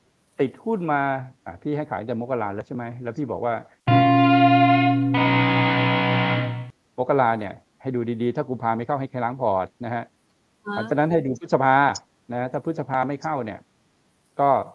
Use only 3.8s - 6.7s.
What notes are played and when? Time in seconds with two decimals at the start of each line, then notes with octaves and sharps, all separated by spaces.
3.88 B2 C#4 F4
5.14 B3 D#4